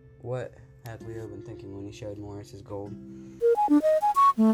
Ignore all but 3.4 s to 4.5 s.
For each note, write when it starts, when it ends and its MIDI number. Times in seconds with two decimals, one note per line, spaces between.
3.41 3.56 70
3.56 3.69 80
3.69 3.81 62
3.82 3.98 75
4.02 4.11 80
4.16 4.30 85
4.37 4.51 57